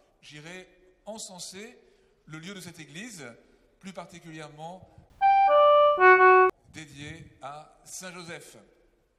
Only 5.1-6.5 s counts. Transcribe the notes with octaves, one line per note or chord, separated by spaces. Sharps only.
G5
D5
F#4
F#4